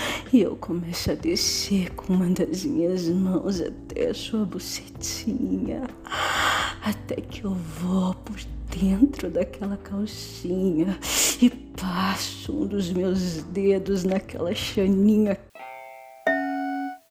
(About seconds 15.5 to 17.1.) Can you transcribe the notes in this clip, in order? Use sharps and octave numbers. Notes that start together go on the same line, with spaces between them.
E5 G5
C#4 E5 F#5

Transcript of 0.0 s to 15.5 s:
e eu começo a descer com uma das minhas mãos até a sua bucetinha, até que eu vou por dentro daquela calcinha e passo um dos meus dedos naquela chaninha